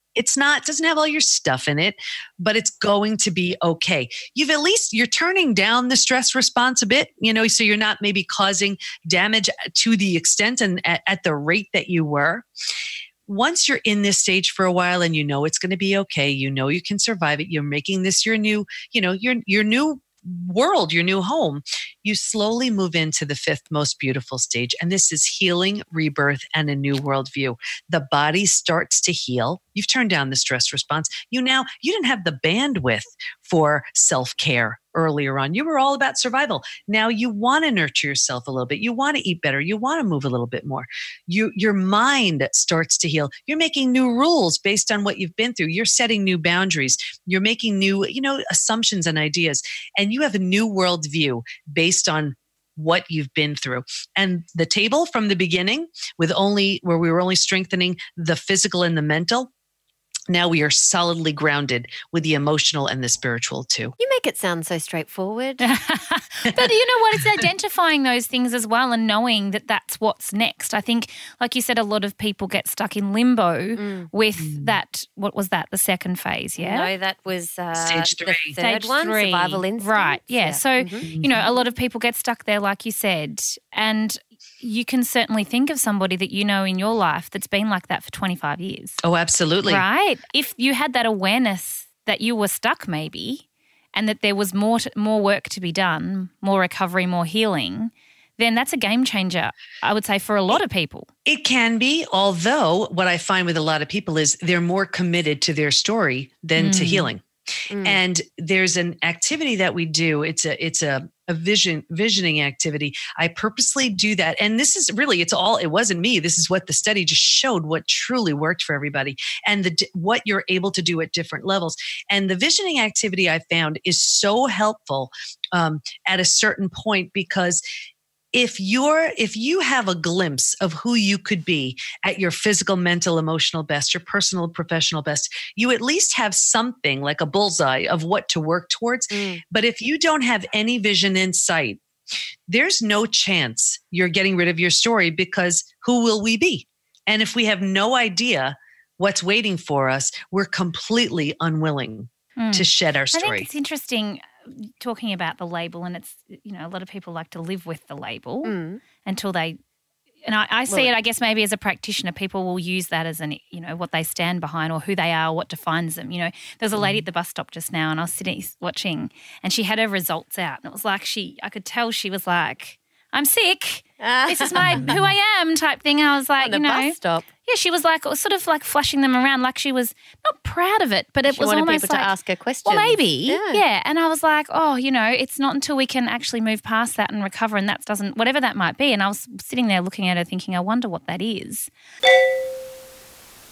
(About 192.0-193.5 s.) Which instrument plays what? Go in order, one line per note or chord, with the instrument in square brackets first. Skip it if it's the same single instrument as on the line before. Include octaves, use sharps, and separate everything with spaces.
[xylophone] C5 F#5 B6